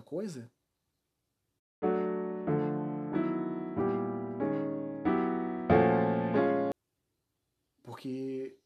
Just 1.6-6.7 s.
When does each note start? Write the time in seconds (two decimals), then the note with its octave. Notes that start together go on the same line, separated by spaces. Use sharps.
1.82 F#3 A3 D4 F#4
2.47 D3 F3 A3
3.11 D#3 F#3 B3 E4
3.76 A#2 G3 B3 E4 G4
4.40 D#3 G#3 C#4
5.05 F#3 B3 E4 G4
5.70 A#2 F3 A3 C#4 F#4
6.34 G#3 C#4 F4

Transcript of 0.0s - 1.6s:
coisa?